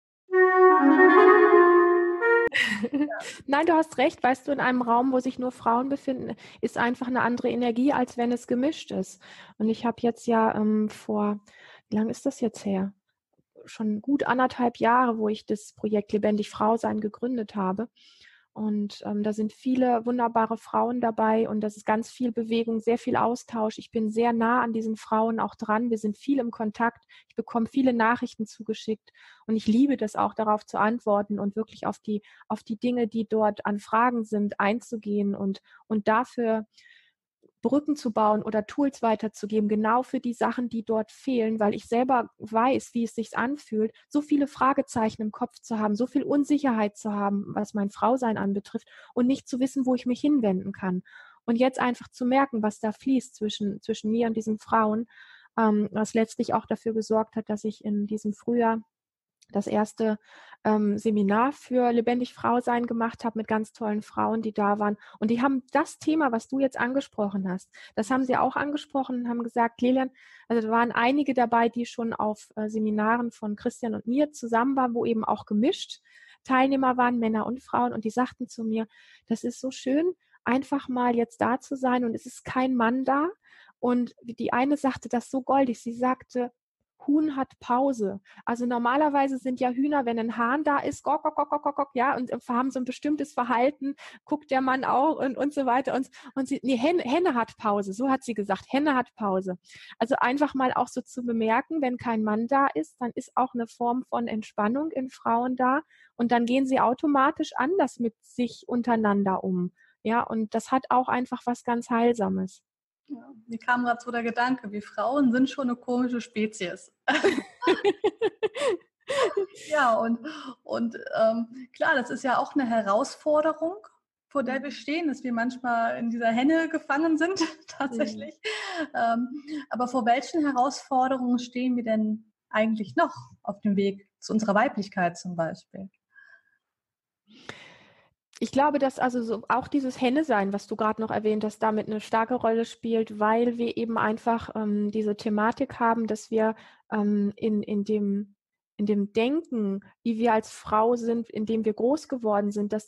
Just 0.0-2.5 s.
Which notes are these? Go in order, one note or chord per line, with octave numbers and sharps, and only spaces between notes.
F#4
D#4
C#4
D#4
F#4
F4
G#4
F#4
F4
A#4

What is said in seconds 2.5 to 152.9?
ja. Nein, du hast recht. Weißt du, in einem Raum, wo sich nur Frauen befinden, ist einfach eine andere Energie, als wenn es gemischt ist. Und ich habe jetzt ja ähm, vor, wie lange ist das jetzt her? Schon gut anderthalb Jahre, wo ich das Projekt Lebendig Frau sein gegründet habe. Und ähm, da sind viele wunderbare Frauen dabei und das ist ganz viel Bewegung, sehr viel Austausch. Ich bin sehr nah an diesen Frauen auch dran. Wir sind viel im Kontakt. Ich bekomme viele Nachrichten zugeschickt und ich liebe das auch darauf zu antworten und wirklich auf die, auf die Dinge, die dort an Fragen sind, einzugehen und, und dafür Brücken zu bauen oder Tools weiterzugeben, genau für die Sachen, die dort fehlen, weil ich selber weiß, wie es sich anfühlt, so viele Fragezeichen im Kopf zu haben, so viel Unsicherheit zu haben, was mein Frausein anbetrifft und nicht zu wissen, wo ich mich hinwenden kann. Und jetzt einfach zu merken, was da fließt zwischen, zwischen mir und diesen Frauen, ähm, was letztlich auch dafür gesorgt hat, dass ich in diesem Frühjahr das erste ähm, Seminar für lebendig Frau sein gemacht habe mit ganz tollen Frauen, die da waren. Und die haben das Thema, was du jetzt angesprochen hast, das haben sie auch angesprochen und haben gesagt, Lilian, also da waren einige dabei, die schon auf äh, Seminaren von Christian und mir zusammen waren, wo eben auch gemischt Teilnehmer waren, Männer und Frauen. Und die sagten zu mir, das ist so schön, einfach mal jetzt da zu sein und es ist kein Mann da. Und die eine sagte das so goldig. Sie sagte, Huhn hat Pause. Also normalerweise sind ja Hühner, wenn ein Hahn da ist, gok, gok, gok, gok, gok, ja, und haben so ein bestimmtes Verhalten, guckt der Mann auch und, und so weiter. Und, und sie, nee, Henne, Henne hat Pause, so hat sie gesagt, Henne hat Pause. Also einfach mal auch so zu bemerken, wenn kein Mann da ist, dann ist auch eine Form von Entspannung in Frauen da und dann gehen sie automatisch anders mit sich untereinander um. Ja, und das hat auch einfach was ganz Heilsames. Ja, mir kam gerade so der Gedanke, wir Frauen sind schon eine komische Spezies. ja, und, und ähm, klar, das ist ja auch eine Herausforderung, vor der wir stehen, dass wir manchmal in dieser Henne gefangen sind, tatsächlich. Mhm. Ähm, aber vor welchen Herausforderungen stehen wir denn eigentlich noch auf dem Weg zu unserer Weiblichkeit zum Beispiel? Ich glaube, dass also so auch dieses Henne-Sein, was du gerade noch erwähnt hast, damit eine starke Rolle spielt, weil wir eben einfach ähm, diese Thematik haben, dass wir ähm, in, in dem in dem Denken, wie wir als Frau sind, in dem wir groß geworden sind, dass